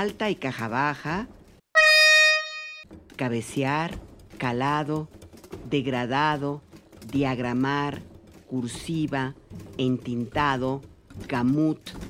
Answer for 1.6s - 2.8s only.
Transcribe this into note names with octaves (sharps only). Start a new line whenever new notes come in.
D#5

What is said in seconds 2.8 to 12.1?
cabecear, calado, degradado, diagramar, cursiva, entintado, gamut,